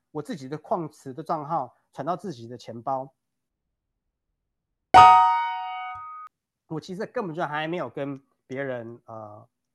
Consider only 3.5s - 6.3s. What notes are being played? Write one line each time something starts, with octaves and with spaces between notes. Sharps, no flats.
F#5 A#5 D#6